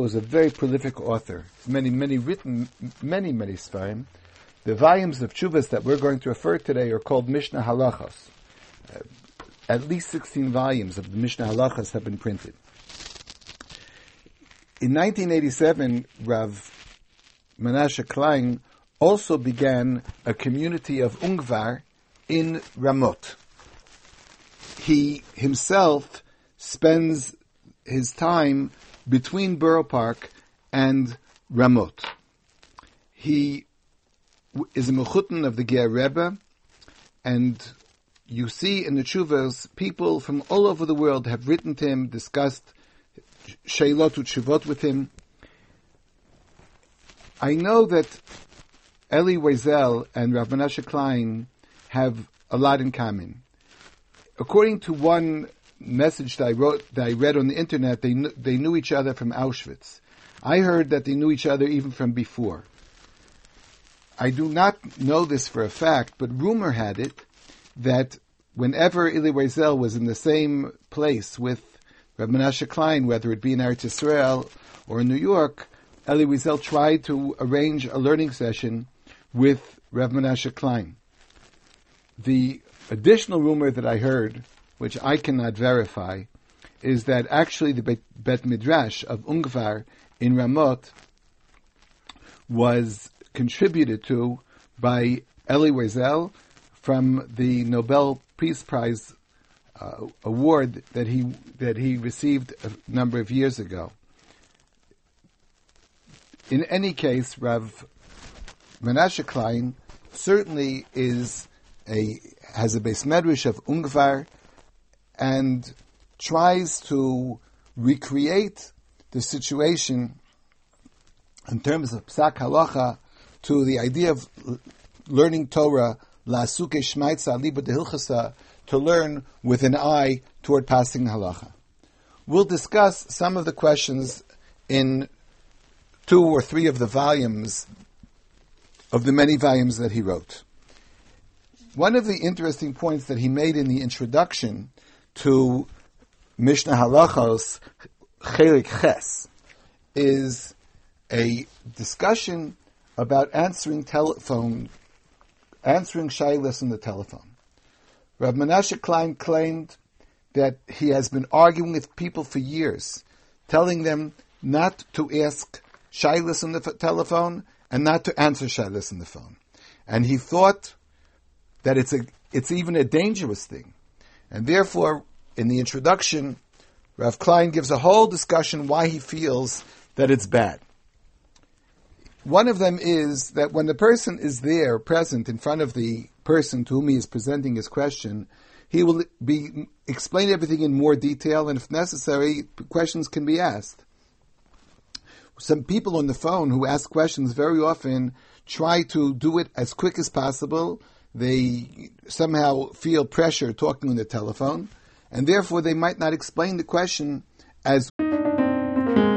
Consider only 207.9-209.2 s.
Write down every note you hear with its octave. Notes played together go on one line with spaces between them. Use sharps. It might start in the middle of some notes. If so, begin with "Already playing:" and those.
D#4
D4
D4
C4
C4
A#3
G#3